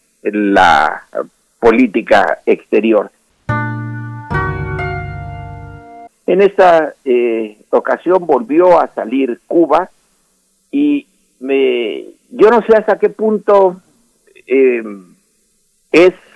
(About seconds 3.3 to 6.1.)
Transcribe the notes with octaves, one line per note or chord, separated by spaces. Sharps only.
A#2 A3 D4
G1 C#2 D#3 A#3 F#4
F5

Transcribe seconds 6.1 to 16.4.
En esta eh, ocasión volvió a salir Cuba, y me, yo no sé hasta qué punto eh, es